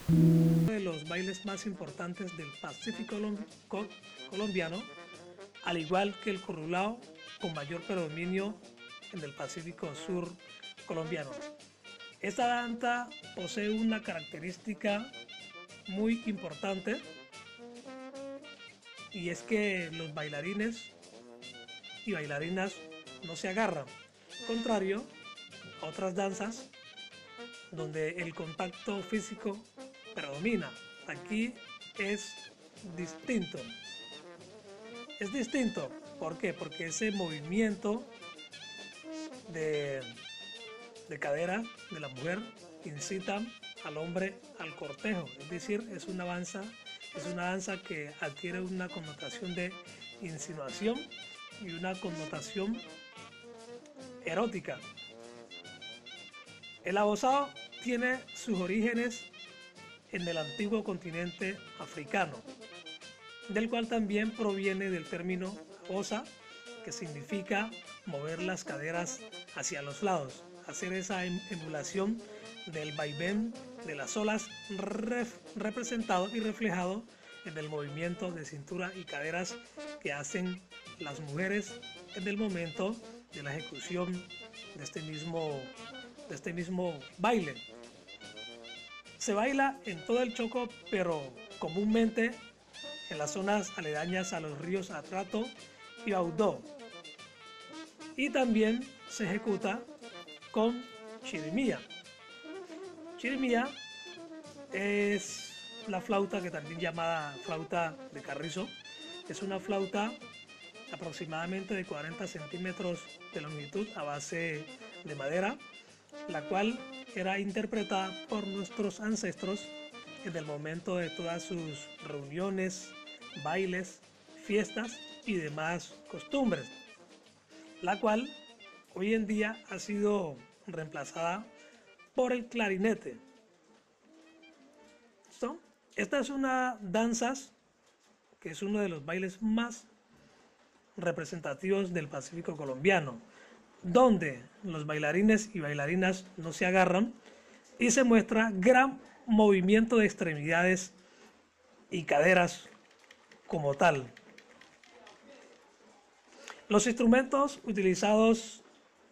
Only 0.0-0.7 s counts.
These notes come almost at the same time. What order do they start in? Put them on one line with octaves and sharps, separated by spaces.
E3 D#4 B3 F4